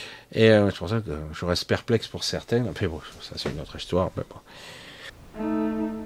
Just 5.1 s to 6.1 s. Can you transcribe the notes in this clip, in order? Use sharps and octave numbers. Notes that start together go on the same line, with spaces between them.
A3 D#4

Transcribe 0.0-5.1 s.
Et euh, c'est pour ça que je reste perplexe pour certains. Mais bon, ça c'est une autre histoire.